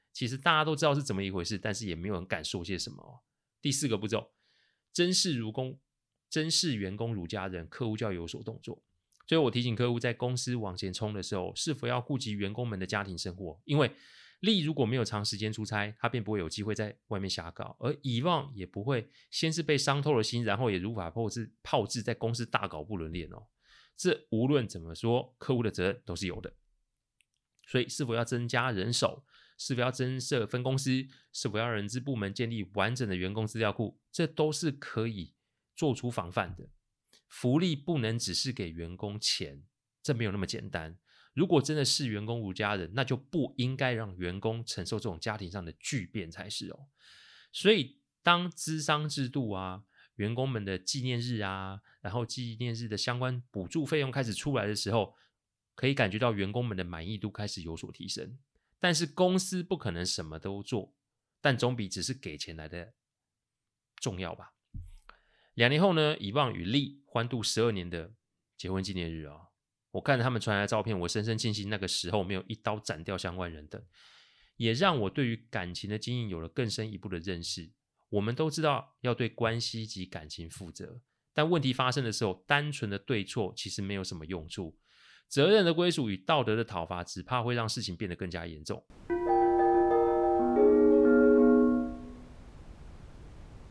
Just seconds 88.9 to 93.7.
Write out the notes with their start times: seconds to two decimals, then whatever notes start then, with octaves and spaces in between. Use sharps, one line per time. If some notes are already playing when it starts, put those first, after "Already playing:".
89.10 F4
89.26 A#4 D#5 G5
89.42 F4
89.58 A#4 D#5 G5
89.75 F4
89.91 A#4 D#5 G5
90.07 F4
90.23 A#4 D#5 G5
90.39 B3
90.55 D#4 G#4 C#5
90.72 B3
90.89 D#4 G#4 C#5
91.05 B3
91.21 D#4 G#4 C#5
91.38 B3